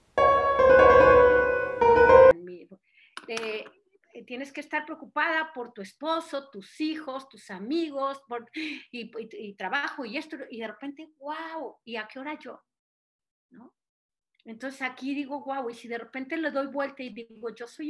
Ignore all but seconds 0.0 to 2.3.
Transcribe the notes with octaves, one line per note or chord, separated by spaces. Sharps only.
C#5
C5
B4
C#5
C5
B4
A#4
B4
C5